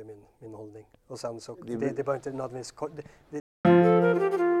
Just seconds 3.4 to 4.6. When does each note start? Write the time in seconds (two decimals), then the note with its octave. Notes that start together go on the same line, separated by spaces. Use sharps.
3.65 F3 F4
3.83 A4
4.01 A#4
4.15 F4
4.19 G4
4.31 G4
4.38 F4